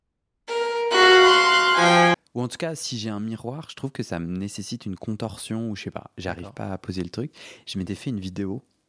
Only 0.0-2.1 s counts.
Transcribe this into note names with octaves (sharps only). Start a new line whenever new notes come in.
A#4
F#4 F5 F#6
C6
F3 G5 G#5